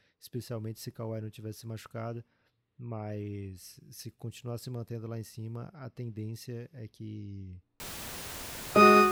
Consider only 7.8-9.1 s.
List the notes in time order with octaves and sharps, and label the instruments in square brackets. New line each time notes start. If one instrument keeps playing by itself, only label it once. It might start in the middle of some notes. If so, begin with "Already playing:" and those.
[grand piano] G#3 [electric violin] F#4 D#6